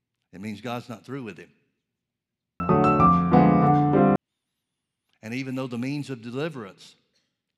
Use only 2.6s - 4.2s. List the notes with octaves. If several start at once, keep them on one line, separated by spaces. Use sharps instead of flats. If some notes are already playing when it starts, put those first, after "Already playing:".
Already playing: F2 E6
D3 F#3 A3 D#6
E6
F2 D6
D3 F3 G#3 B3
D3
G3 C4 F4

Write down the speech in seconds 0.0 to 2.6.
It means God's not through with him.